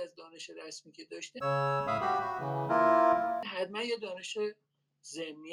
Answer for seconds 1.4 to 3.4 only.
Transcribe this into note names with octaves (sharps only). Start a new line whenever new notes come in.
C#3 C#5 E6
A2 E5 F5 B5 D#6
F#4 G4 B5
F#4
C#3 E3
A#3 E4 F4 A#4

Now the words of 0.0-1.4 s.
از دانش رسمی که داشته